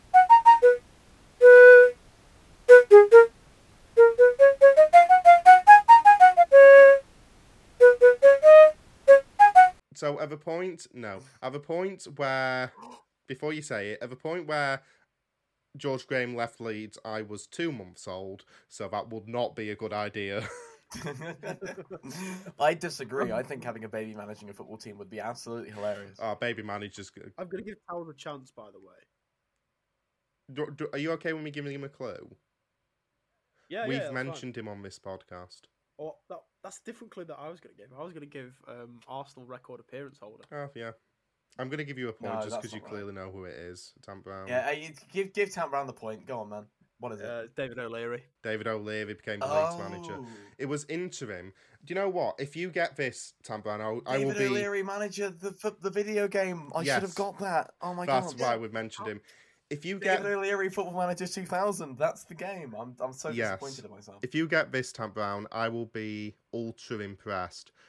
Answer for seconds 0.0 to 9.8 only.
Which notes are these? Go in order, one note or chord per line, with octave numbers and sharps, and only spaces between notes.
F#5
A#5
A#5
B4
B4
B4
G#4
A#4
A#4
B4
C#5
C#5
D#5
F5
F#5
F5
F#5
G#5
A#5
G#5
F#5
F5
C#5
B4
B4
C#5
D#5
C#5
G#5
F#5